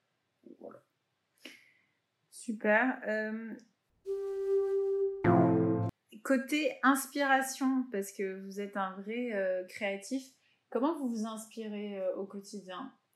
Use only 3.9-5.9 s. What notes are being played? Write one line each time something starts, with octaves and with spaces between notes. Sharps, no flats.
G4
A2 C3 F3 E4